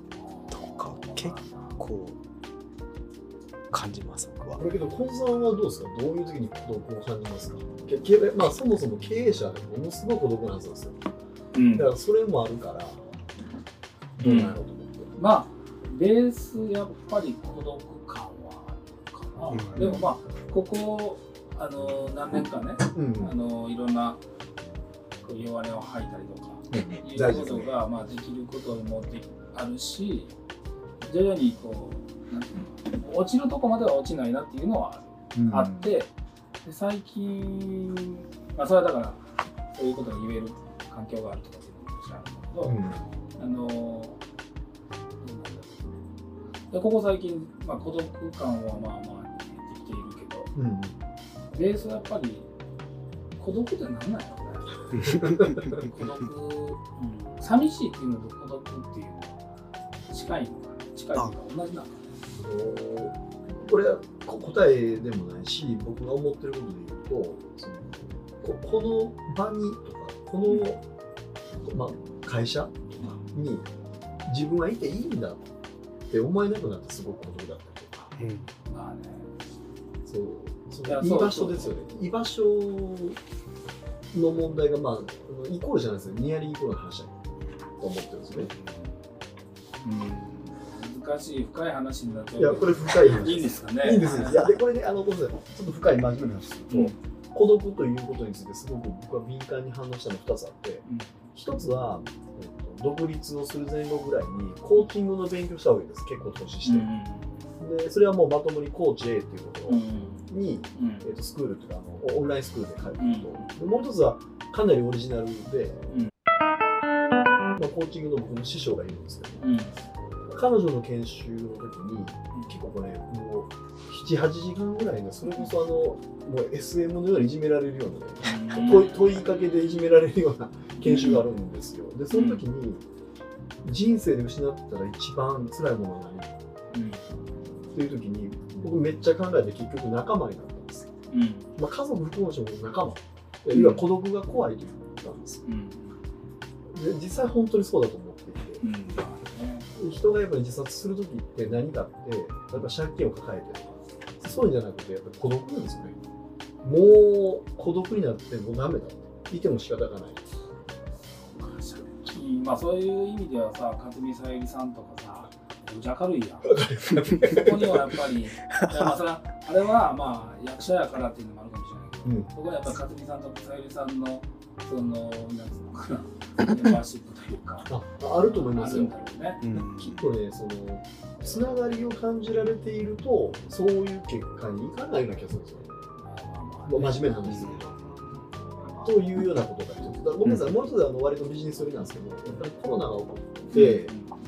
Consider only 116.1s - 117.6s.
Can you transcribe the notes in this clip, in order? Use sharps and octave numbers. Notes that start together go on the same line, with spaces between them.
E5
D#4
A4
D4
B3
B4
G3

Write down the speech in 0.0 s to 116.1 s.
とか結こう感じます僕は。これけど、コンさんはどうですか？どういう時に孤独を感じますか？まあ、そもそも経営者でものすごい孤独なんですよ。うん。だからそれもあるから、どうなんやろうと思って。まあベースやっぱり孤独感はあるかな、うん。でもまあここあの何年かねうん。あのいろんなこう弱音を吐いたりとかいうこと。がまあできることもできあるし徐々にこうなんていうの落ちるとこまでは落ちないなっていうのはある、うん。あってで最近まあそれはだからそういうことが言える環境があるとかっていうのも知らないんだけど、うん。あのでここ最近、まあ、孤独感はまあまあ出てきているけどうん。ベースはやっぱり孤独って何なんやろうね孤独、うん、寂しいっていうのと孤独っていうのは近いのかな。近いのか同じなのかこれはこ答えでもないし僕が思ってることで言うとそのここの場にとかこの、まあ、会社とかに自分はいていいんだって思えなくなってすごく孤独だったりとか。うん。なまあね。そうその居場所ですよね。居場所の問題がまあイコールじゃないですよ。ニアリーイコールの話だと思ってるんですよね難しい深い話になっちゃういやこれ深い話。いいんですかね？いいんですよ。い。やでこれねあのちょっと深い真面目な話。すると、うん。孤独ということについてすごく僕は敏感に反応したの2つあって、うん 1つは、えっと、独立をする前後ぐらいにコーチングの勉強した方がいいです。結構投資して、うん でそれはもうまともにコーチ A っていうところうん。に、うん。えー、とスクールというかあのオンラインスクールで通うと、うん。でもう一つはかなりオリジナルで、うん。